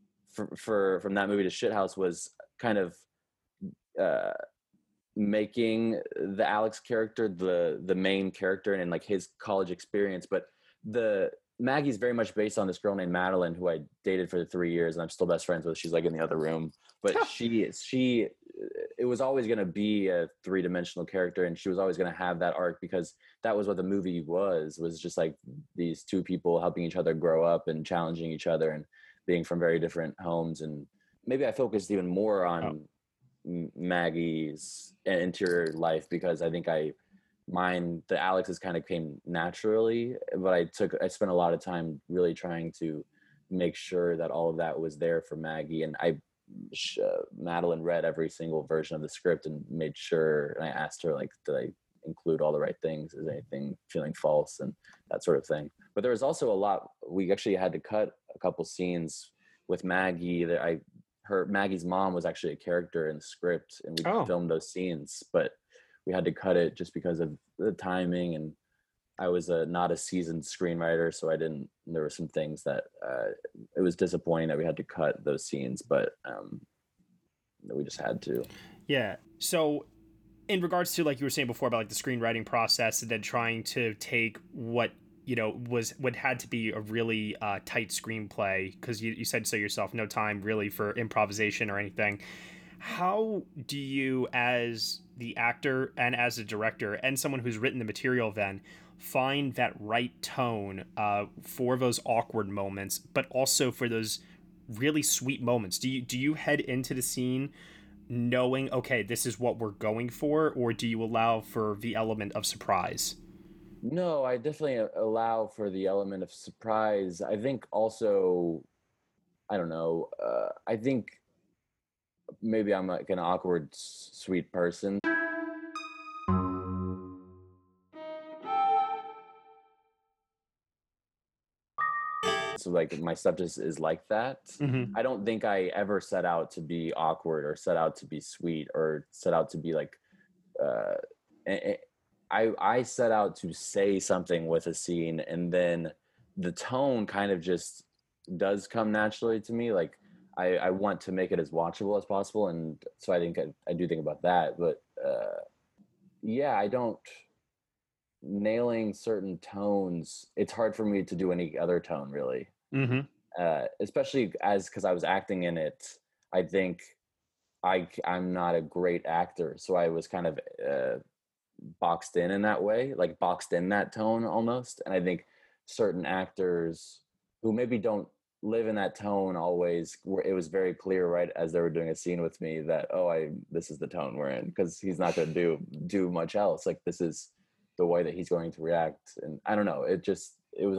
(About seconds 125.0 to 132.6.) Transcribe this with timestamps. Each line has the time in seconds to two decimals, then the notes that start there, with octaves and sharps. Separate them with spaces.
125.04 D#4 E4 G6 G#6
125.75 D#6
126.28 F#2 C6 D#6 E6
127.94 D#4
128.44 A4 G5
131.78 D6 D#6 A#6
132.23 E4 G4 A4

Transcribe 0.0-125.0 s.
for, for from that movie to Shithouse was kind of uh, making the Alex character the the main character and like his college experience, but the Maggie's very much based on this girl named Madeline who I dated for three years and I'm still best friends with. She's like in the other room, but she she it was always going to be a three dimensional character and she was always going to have that arc because that was what the movie was was just like these two people helping each other grow up and challenging each other and being from very different homes and maybe I focused even more on oh. Maggie's eh, interior life because I think I mine the alex's kind of came naturally but i took i spent a lot of time really trying to make sure that all of that was there for maggie and i uh, madeline read every single version of the script and made sure and i asked her like did i include all the right things? Is anything feeling false? and that sort of thing. But there was also a lot we actually had to cut a couple scenes with maggie that i her maggie's mom was actually a character in the script and we oh. filmed those scenes but we had to cut it just because of the timing and I was a not a seasoned screenwriter, so I didn't. There were some things that uh, it was disappointing that we had to cut those scenes, but um, we just had to. Yeah. So, in regards to like you were saying before about like the screenwriting process, and then trying to take what you know was what had to be a really uh, tight screenplay because you, you said so yourself, no time really for improvisation or anything. How do you, as the actor and as a director and someone who's written the material, then find that right tone uh, for those awkward moments, but also for those really sweet moments? Do you do you head into the scene knowing okay, this is what we're going for, or do you allow for the element of surprise? No, I definitely allow for the element of surprise. I think also, I don't know. Uh, I think maybe I'm like an awkward, sweet person.